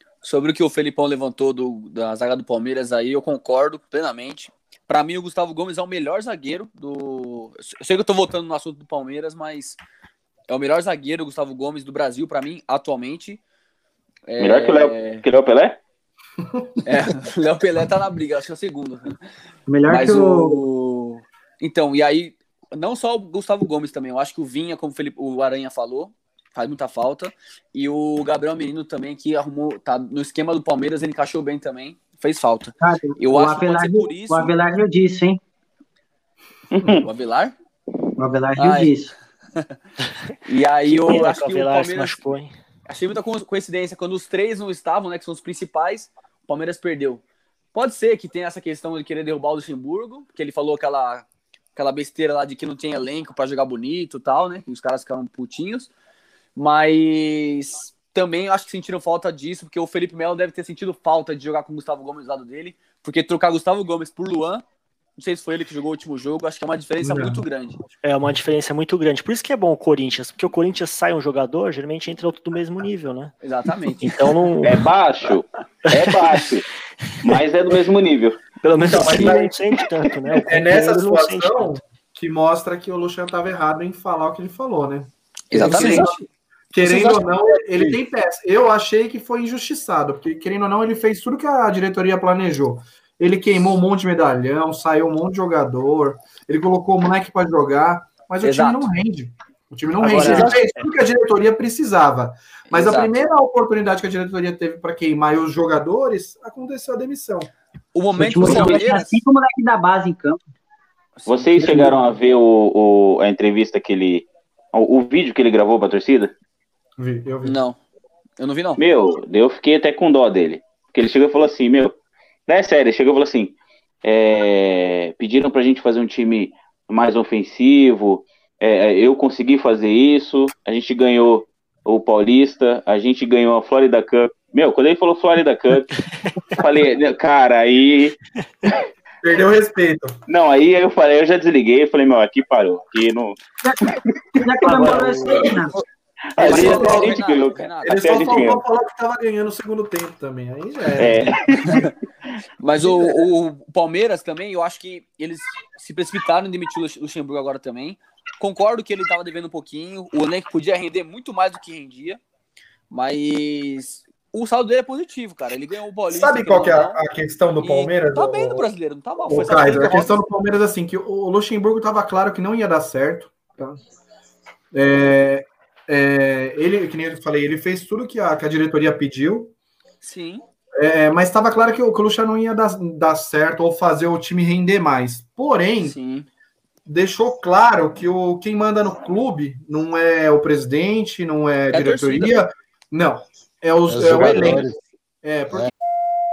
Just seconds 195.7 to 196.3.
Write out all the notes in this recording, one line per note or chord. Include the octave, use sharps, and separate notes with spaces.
F5